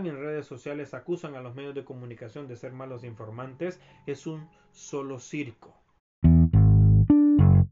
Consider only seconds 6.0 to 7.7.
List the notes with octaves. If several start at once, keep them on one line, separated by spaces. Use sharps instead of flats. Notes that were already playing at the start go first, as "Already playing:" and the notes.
E2
G#1
D4
F#1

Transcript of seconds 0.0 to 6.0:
en redes sociales acusan a los medios de comunicación de ser malos informantes es un solo circo,